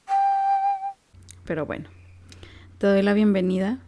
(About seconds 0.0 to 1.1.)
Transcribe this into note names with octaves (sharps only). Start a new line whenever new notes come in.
G5